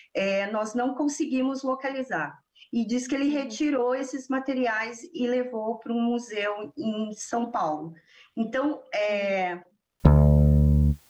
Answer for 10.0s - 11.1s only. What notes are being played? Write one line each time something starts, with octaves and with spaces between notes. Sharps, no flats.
D2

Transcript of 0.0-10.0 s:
é, nós não conseguimos localizar. E diz que ele uhum. retirou esses materiais e levou para um museu em São Paulo. Então, é,